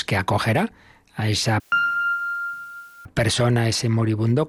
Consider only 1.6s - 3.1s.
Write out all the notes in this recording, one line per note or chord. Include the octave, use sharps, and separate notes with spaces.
F6